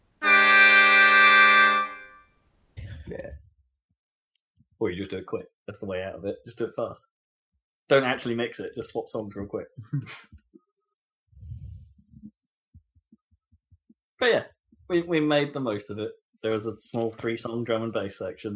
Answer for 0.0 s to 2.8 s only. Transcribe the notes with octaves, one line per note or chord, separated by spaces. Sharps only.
G#3 D4 G4 C5 D6